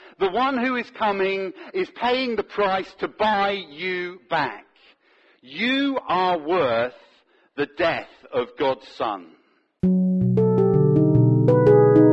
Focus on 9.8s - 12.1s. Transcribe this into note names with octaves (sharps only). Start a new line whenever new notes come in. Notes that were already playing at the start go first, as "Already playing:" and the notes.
F#3
B2
A4
G4
D3
D#4
B2
B4
G#4
D#4